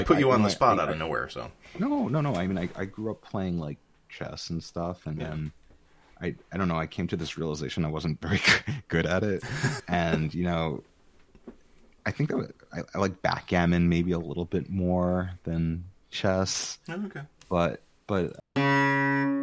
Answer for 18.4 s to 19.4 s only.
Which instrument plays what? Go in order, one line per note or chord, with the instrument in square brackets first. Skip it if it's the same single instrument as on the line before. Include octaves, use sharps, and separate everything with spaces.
[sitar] C#3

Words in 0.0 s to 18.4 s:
like, put you I- on the spot I- out of nowhere. So No, no, no. I mean, I, I grew up playing like chess and stuff, and Yeah. then I I don't know. I came to this realization I wasn't very good at it, and you know, I think that I, I like backgammon maybe a little bit more than chess, Oh, okay. but but